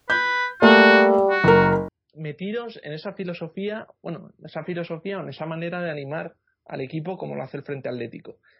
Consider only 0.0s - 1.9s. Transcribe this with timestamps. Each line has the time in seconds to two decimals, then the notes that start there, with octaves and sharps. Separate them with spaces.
0.10 B4 G6
0.62 G3 A3 A#3 F#4
1.30 F#4
1.44 F#1 A#4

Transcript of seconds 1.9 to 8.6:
metidos en esa filosofía, bueno, esa filosofía o en esa manera de animar al equipo como lo hace el Frente Atlético.